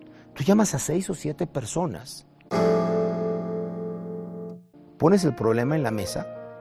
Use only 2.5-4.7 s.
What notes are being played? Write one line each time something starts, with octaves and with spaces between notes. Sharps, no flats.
F2 A2 G3 G#3 D4 E4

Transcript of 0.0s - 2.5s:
tú llamas a seis o siete personas,